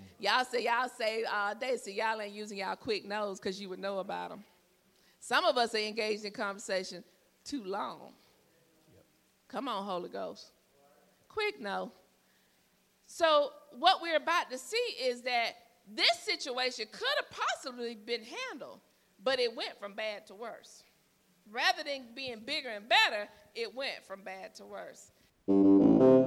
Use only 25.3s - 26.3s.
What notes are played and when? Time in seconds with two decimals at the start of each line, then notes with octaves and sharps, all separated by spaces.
25.48 G2
25.63 G2
25.80 A1
25.99 C3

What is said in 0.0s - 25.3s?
Y'all say y'all say all day, so y'all ain't using y'all quick no's because you would know about them. Some of us are engaged in conversation too long. Yep. Come on, Holy Ghost. Quick no. So what we're about to see is that this situation could have possibly been handled, but it went from bad to worse. Rather than being bigger and better, it went from bad to worse.